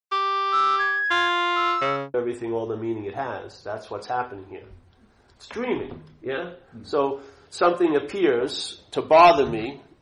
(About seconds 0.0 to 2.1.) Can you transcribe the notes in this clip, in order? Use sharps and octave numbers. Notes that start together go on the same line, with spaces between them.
G4
E6
G#6
F4
E6
C#3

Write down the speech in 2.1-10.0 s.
everything all the meaning it has. That's what's happening here. It's dreaming. Yeah. Hmm. So something appears to bother me.